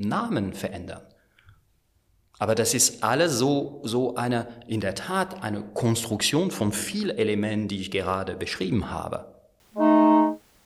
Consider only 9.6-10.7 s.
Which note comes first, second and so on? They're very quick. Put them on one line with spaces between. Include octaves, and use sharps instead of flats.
A3 G#3 D#4